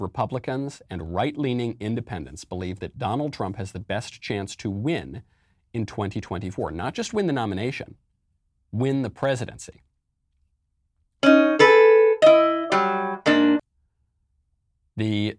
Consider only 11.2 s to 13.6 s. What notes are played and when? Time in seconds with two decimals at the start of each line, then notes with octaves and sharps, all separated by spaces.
11.23 C#4 D#4
11.59 G#4 A4 B4
12.22 E4 D#5
12.72 F#3 G3
13.26 G#2 A#3 D4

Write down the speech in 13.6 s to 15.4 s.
The,